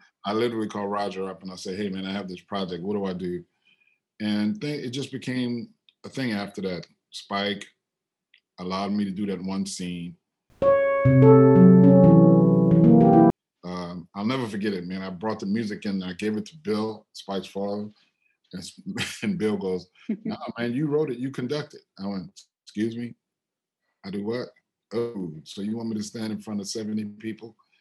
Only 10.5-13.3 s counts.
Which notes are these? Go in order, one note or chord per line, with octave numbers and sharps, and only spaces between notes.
C#5
C3
A4
F#3
C#4
E3
E3
A#3
G4
E4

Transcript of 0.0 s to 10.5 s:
I literally called Roger up and I said, "Hey, man, I have this project. What do I do?" And th- it just became a thing after that. Spike allowed me to do that one scene.